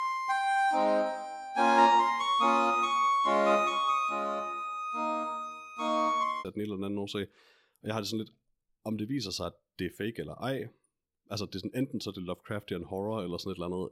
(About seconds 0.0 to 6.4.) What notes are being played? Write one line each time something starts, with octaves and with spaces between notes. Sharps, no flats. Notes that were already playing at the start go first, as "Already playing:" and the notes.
Already playing: C6
G5
G#3 C4 D#4
A#3 C#4 F4 G#5
A#5
C6
C#6
A#3 C#4 F4 D#6
C#6
G#3 C#4 F4 C6
D#6
C#6
D#6
G#3 C#4 F4
A#3 D#4
A#3 D#4 C#6
C6